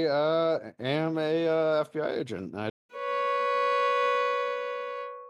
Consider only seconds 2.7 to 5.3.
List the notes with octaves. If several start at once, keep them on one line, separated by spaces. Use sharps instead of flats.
B4 C#5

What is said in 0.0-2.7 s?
uh, am a uh, FBI agent. I